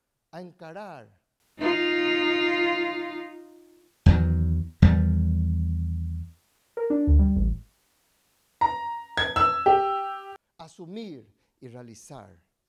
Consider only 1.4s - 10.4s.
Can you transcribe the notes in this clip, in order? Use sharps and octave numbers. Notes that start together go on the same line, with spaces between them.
D#4 F4
E2 D#3 F#3
E2 D#3 G3
A#4
D4
D2
G3
A1
A#5
G#6
E6
G4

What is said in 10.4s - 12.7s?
asumir y realizar